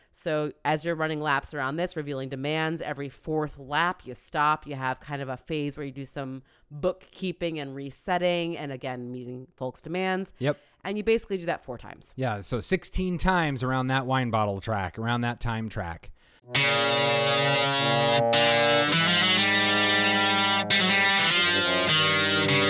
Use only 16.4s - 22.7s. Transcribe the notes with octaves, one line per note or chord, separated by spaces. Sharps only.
B2
A#2 C#3
A#2
D3
G2
G#2 E3
F3
F#3
G3
G3
F#3
G3
E3
G2 F3
F#2
G2
F#2
G#2
G2 D#3
C#3